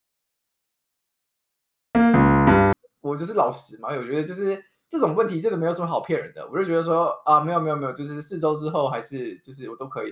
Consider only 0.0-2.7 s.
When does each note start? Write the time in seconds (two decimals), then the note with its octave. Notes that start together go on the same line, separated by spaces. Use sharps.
1.95 A#3
2.14 C#2
2.47 G2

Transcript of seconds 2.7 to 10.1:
我就是老实嘛，我觉得就是这种问题真的没有什么好骗人的。我就觉得说啊，没有没有没有，就是四周之后还是就是我都可以。